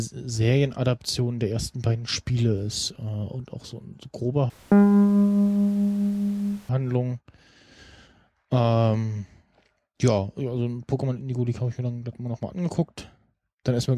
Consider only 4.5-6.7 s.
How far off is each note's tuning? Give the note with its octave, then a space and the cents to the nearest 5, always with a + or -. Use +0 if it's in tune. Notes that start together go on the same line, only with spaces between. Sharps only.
G#3 -45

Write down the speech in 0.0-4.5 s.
Serienadaption der ersten beiden Spiele ist äh, und auch so eine grobe